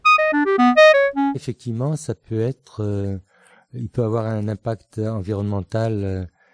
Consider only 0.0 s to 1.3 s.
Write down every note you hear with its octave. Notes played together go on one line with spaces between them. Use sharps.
D#6
D#5
D4
G4
B3
D#5
C#5
C#4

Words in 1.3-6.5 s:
effectivement, ça peut être, euh, il peut avoir un impact environnemental